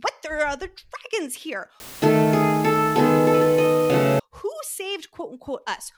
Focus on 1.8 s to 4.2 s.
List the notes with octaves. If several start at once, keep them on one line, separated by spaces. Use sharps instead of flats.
D#3 A3 A4
G#4
A4
D#3 G#3 B3 A4
A4
B4
A4
D#5
C#3 F#3 A3 F#5